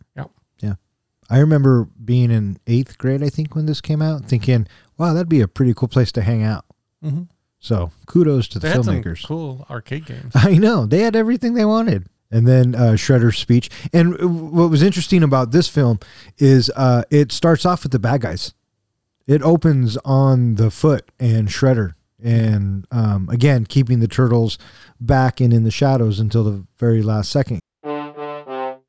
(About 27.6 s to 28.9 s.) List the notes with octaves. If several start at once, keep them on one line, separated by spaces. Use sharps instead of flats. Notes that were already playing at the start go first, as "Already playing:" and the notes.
D3
D3
C3